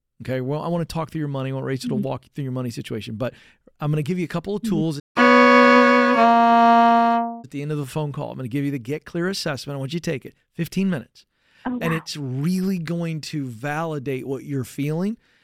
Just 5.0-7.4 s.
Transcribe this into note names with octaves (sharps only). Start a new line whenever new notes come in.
B3 C#5
A#3